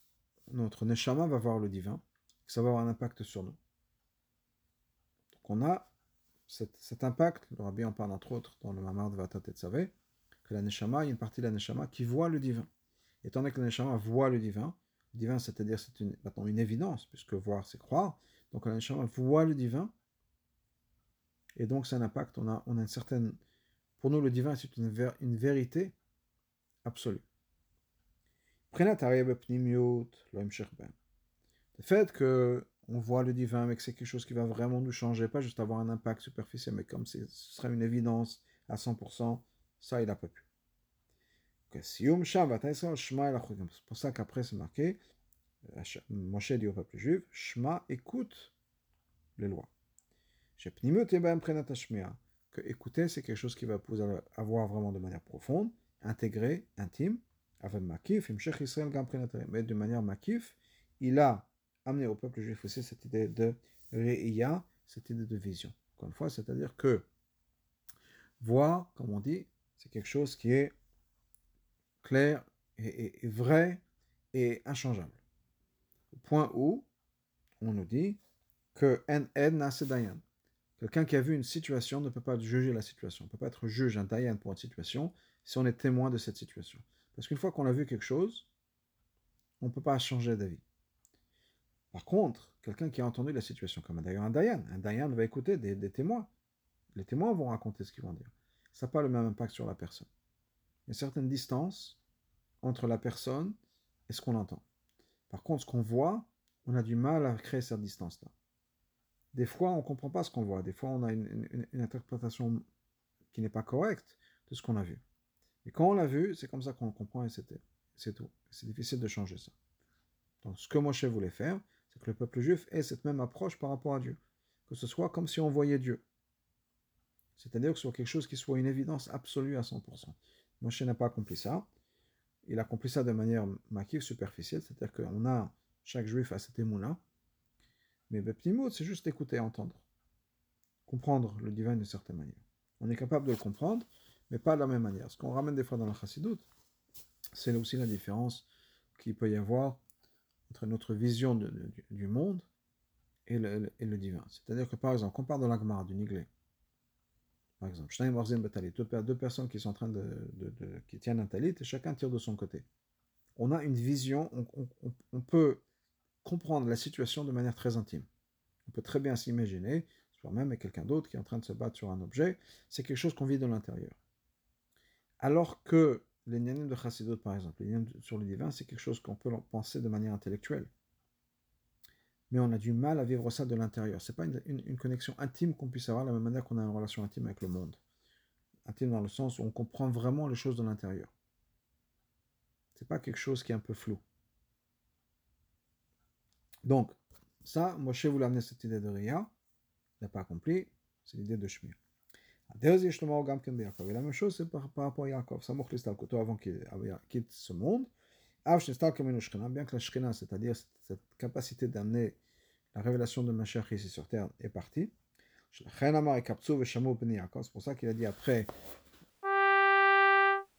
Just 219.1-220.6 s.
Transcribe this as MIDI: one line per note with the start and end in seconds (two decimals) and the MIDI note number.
219.25 220.38 67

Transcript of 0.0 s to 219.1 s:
notre neshama va voir le divin, que ça va avoir un impact sur nous. Donc on a cet, impact, le rabbi en parle entre autres dans le Mamar de Vatat et que la neshama, il y a une partie de la neshama qui voit le divin. Étant donné que la neshama voit le divin, divin, c'est-à-dire c'est une, maintenant une évidence, puisque voir, c'est croire. Donc, on voit le divin, et donc c'est un impact. On a, on a une certaine. Pour nous, le divin, c'est une, une vérité absolue. Le fait que on voit le divin, mais que c'est quelque chose qui va vraiment nous changer, pas juste avoir un impact superficiel, mais comme ce serait une évidence à 100%, ça, il n'a pas pu. C'est pour ça qu'après c'est marqué, euh, Moshe dit au peuple juif, Shema écoute les lois. Que écouter, c'est quelque chose qui va pouvoir avoir vraiment de manière profonde, intégrée, intime, Avec Makif, Israël Mais de manière Makif, il a amené au peuple juif aussi cette idée de Re'ia, cette idée de vision. Encore une fois, c'est-à-dire que voir, comme on dit, c'est quelque chose qui est clair et, vrai et inchangeable. Au point où on nous dit que en Quelqu'un qui a vu une situation ne peut pas juger la situation. On ne peut pas être juge, un dayan pour une situation, si on est témoin de cette situation. Parce qu'une fois qu'on a vu quelque chose, on ne peut pas changer d'avis. Par contre, quelqu'un qui a entendu la situation, comme d'ailleurs un dayan, un dayan va écouter des, témoins. Les témoins vont raconter ce qu'ils vont dire. Ça n'a pas le même impact sur la personne. Il y a certaines distances entre la personne et ce qu'on entend. Par contre, ce qu'on voit, on a du mal à créer cette distance-là. Des fois, on ne comprend pas ce qu'on voit. Des fois, on a une, interprétation qui n'est pas correcte de ce qu'on a vu. Et quand on l'a vu, c'est comme ça qu'on comprend et c'est tout. C'est difficile de changer ça. Donc, ce que Moshe voulait faire, c'est que le peuple juif ait cette même approche par rapport à Dieu. Que ce soit comme si on voyait Dieu. C'est-à-dire que ce soit quelque chose qui soit une évidence absolue à 100%. Moshe n'a pas accompli ça il accomplit ça de manière maquille, superficielle, c'est-à-dire qu'on a, chaque juif a cet émoulin, mais Beptimut, c'est juste écouter, entendre, comprendre le divin d'une certaine manière. On est capable de le comprendre, mais pas de la même manière. Ce qu'on ramène des fois dans la chassidoute, c'est aussi la différence qu'il peut y avoir entre notre vision du, monde et le, divin. C'est-à-dire que par exemple, on parle de l'agmar, du niglé, par exemple, deux personnes qui sont en train de, qui tiennent un talit et chacun tire de son côté. On a une vision, on, peut comprendre la situation de manière très intime. On peut très bien s'imaginer, soit même avec quelqu'un d'autre qui est en train de se battre sur un objet, c'est quelque chose qu'on vit de l'intérieur. Alors que les nianim de Chassidot, par exemple, les nianim sur le divin, c'est quelque chose qu'on peut penser de manière intellectuelle mais on a du mal à vivre ça de l'intérieur. C'est pas une, connexion intime qu'on puisse avoir de la même manière qu'on a une relation intime avec le monde. Intime dans le sens où on comprend vraiment les choses de l'intérieur. C'est pas quelque chose qui est un peu flou. Donc, ça, Moshe voulait amener cette idée de Ria, il n'a pas accompli, c'est l'idée de Shmir. Et la même chose, c'est par, rapport à Yaakov. Ça avant qu'il quitte ce monde, bien que la Shekhinah, c'est-à-dire cette capacité d'amener la révélation de Mashiach ici sur terre, est partie. C'est pour ça qu'il a dit après,